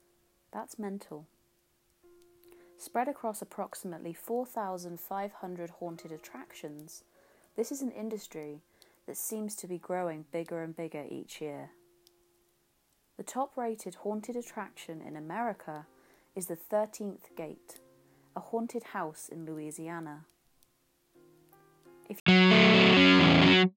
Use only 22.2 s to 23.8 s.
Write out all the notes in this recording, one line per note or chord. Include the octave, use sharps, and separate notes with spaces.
F#3
A3
F#3
C#4
E2
F#3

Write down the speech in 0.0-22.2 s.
That's mental. Spread across approximately 4,500 haunted attractions, this is an industry that seems to be growing bigger and bigger each year. The top rated haunted attraction in America is the 13th Gate, a haunted house in Louisiana. If